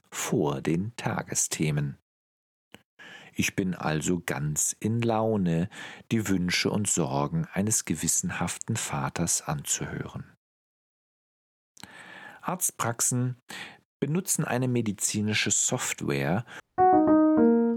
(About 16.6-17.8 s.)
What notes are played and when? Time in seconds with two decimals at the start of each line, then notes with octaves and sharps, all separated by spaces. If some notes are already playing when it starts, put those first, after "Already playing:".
16.78 F#4
16.93 D#4
17.07 D#4
17.37 A#3